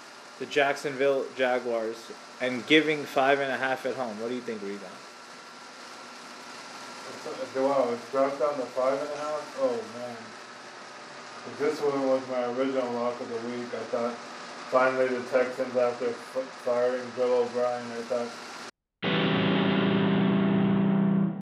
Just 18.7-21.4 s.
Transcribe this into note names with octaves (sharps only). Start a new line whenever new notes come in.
E3 G3 B3 C#4 F#4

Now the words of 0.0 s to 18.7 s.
the Jacksonville Jaguars and giving five and a half at home. What do you think, Rebound? Wow, it's dropped down to five and a half? Oh, man. If this one was my original lock of the week, I thought finally the Texans, after firing Bill O'Brien, I thought